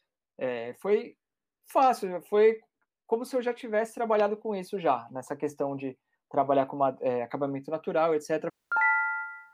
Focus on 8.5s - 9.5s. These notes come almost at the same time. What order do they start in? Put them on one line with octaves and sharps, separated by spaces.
F6 A5 B6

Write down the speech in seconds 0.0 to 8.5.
é, foi fácil, foi como se eu já tivesse trabalhado com isso já, nessa questão de trabalhar com uma, é, acabamento natural, etc.